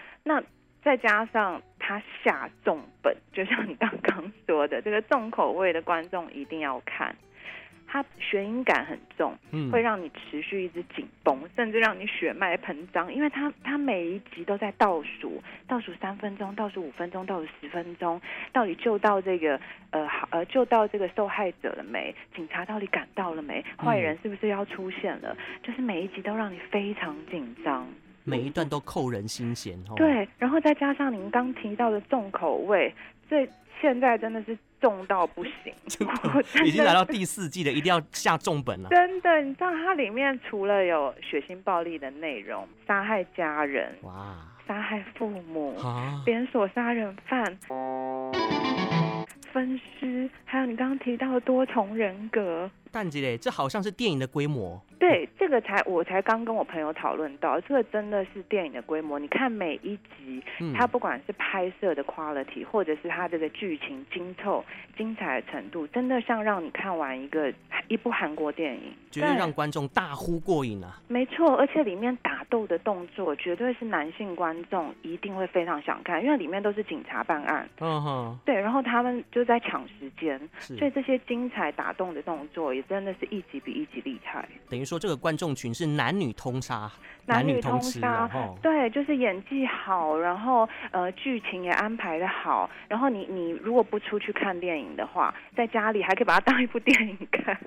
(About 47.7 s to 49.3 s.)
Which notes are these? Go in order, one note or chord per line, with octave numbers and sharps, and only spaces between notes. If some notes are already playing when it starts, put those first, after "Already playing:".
Already playing: C3
F#4
A2 E4
D4
C4
F#3
E3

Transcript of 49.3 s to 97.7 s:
分尸，还有你刚刚提到的多重人格，但姐嘞，这好像是电影的规模。对，这个才我才刚跟我朋友讨论到，这个真的是电影的规模。你看每一集，嗯、它不管是拍摄的 quality，或者是它这个剧情精透、精彩的程度，真的像让你看完一个一部韩国电影，绝对让观众大呼过瘾啊！没错，而且里面打斗的动作，绝对是男性观众一定会非常想看，因为里面都是警察办案。嗯哼，对，然后他们就在抢时间，所以这些精彩打动的动作也真的是一集比一集厉害。等于说这个观众群是男女通杀，男女通杀，对，就是演技好，然后呃剧情也安排的好，然后你你如果不出去看电影的话，在家里还可以把它当一部电影看。